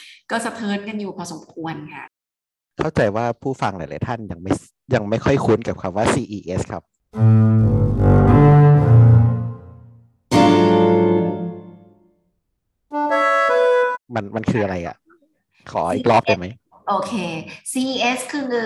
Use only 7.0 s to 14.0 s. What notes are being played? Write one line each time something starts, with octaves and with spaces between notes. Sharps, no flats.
A2
G1
G1
D3
F2 A#2
G#2 F3 F#3 D4 F4 A4
D4
C#5 E5
B4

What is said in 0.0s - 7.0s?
ก็สะเทือนกันอยู่พอสมควรค่ะเข้าใจว่าผู้ฟังหลาย ๆ ท่านยังไม่ ยังไม่ค่อยคุ้นกับคำว่า CES ครับ